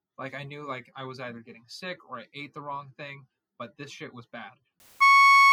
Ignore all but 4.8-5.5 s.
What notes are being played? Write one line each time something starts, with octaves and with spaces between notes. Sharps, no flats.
C#6